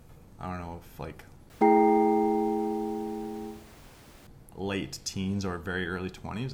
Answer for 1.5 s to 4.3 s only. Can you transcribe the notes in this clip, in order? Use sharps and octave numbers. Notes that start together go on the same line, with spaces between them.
A3 E4 G#4 G5 A#5 C7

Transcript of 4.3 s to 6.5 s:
late teens or very early twenties.